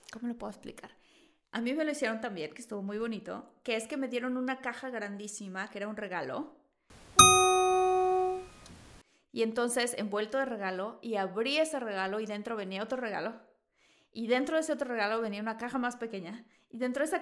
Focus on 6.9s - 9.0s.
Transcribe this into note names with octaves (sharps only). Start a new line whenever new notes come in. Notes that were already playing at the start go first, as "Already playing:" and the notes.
F#4 D#6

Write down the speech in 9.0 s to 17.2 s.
y entonces envuelto de regalo, y abrí ese regalo y dentro venía otro regalo, y dentro de ese otro regalo venía una caja más pequeña, y dentro de esa